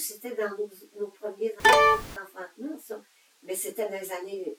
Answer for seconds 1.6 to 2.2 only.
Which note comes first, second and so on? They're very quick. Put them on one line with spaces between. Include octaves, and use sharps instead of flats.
A4 B4 D5